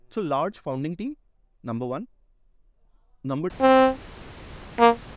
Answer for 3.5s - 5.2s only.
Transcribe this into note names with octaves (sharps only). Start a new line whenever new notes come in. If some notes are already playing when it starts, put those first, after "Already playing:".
C4
A#3